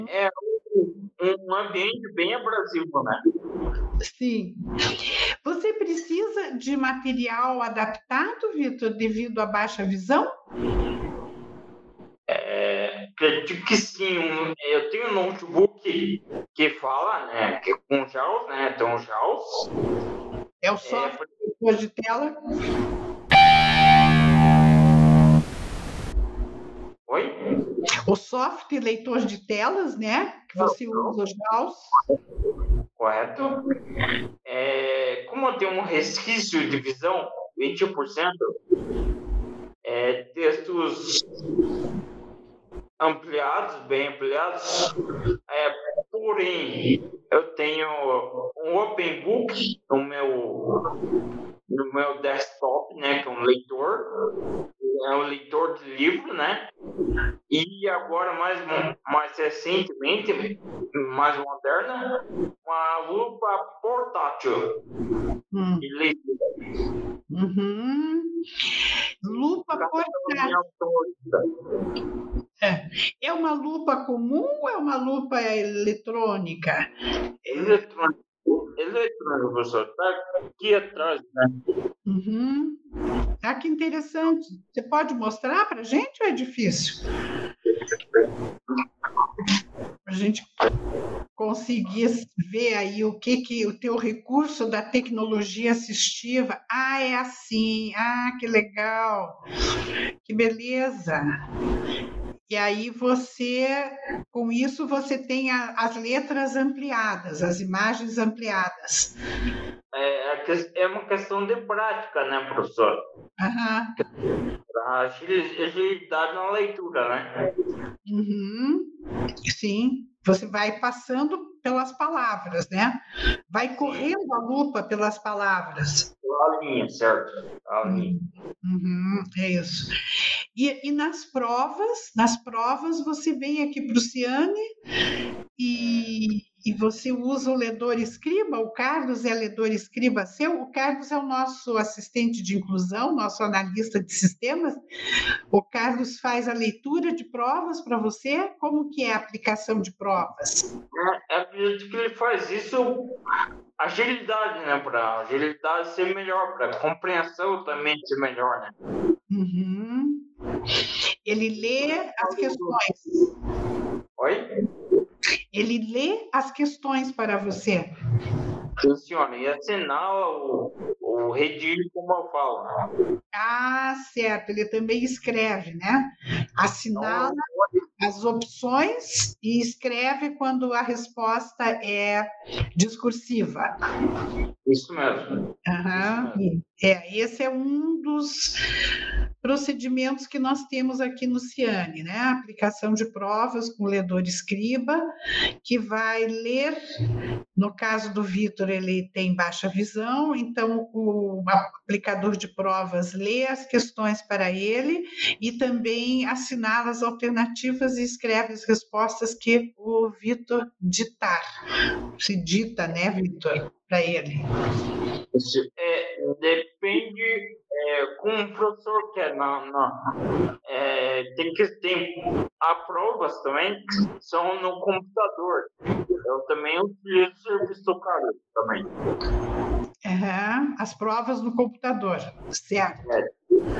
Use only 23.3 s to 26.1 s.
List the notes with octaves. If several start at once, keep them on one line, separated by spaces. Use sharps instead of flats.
D#2 G5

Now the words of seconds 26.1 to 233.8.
Oi? O software leitor de telas, né? Que você não, usa os JAWS. Correto. É, como eu tenho um resquício de visão, 21%, é, textos ampliados, bem ampliados. É, porém, eu tenho um Open Book no meu, no meu desktop, né, que é um leitor, é um leitor de livro, né? E agora, mais, mais recentemente, mais moderna, uma lupa portátil hum. Uhum. Lupa portátil. É. é uma lupa comum ou é uma lupa eletrônica? Eletrônica. Eletrônica, professor. Está aqui atrás, né? Uhum. Ah, que interessante. Você pode mostrar para a gente ou é difícil? A gente conseguir ver aí o que que o teu recurso da tecnologia assistiva. Ah, é assim. Ah, que legal. Que beleza. E aí você, com isso, você tem a, as letras ampliadas, as imagens ampliadas. É, é, é uma questão de prática, né, professor? Uhum. A agilidade na leitura, né? Uhum. Sim, você vai passando pelas palavras, né? Vai correndo a lupa pelas palavras. A linha, certo? A linha. Uhum, é isso. E, e, nas provas, nas provas você vem aqui para o Ciane e, e você usa o ledor escriba, o Carlos é ledor escriba seu, o Carlos é o nosso assistente de inclusão, nosso analista de sistemas. O Carlos faz a leitura de provas para você, como que é a aplicação de provas? É, acredito que ele faz isso agilidade, né, para agilidade ser melhor, para compreensão também ser melhor, né? Uhum. Ele lê as questões. Oi? Ele lê as questões para você. Funciona. E assinala o, o redilho, como eu falo. Ah, certo. Ele também escreve, né? Assinala as opções e escreve quando a resposta é discursiva. Isso mesmo. Uhum. Isso mesmo. É, esse é um dos procedimentos que nós temos aqui no Ciane, né? A aplicação de provas com ledor escriba, que vai ler, no caso do Vitor, ele tem baixa visão, então o aplicador de provas lê as questões para ele e também assinala as alternativas e escreve as respostas que o Vitor ditar. Se dita, né, Vitor, para ele. É, depende é, com o professor que é na, na é, tem que tem as provas também são no computador. Eu também utilizo o serviço do Carlos também. Uhum, as provas no computador, certo? É.